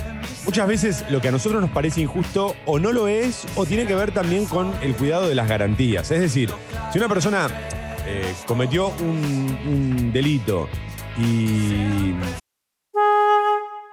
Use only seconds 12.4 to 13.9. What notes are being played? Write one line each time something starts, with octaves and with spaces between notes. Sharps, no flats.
G#4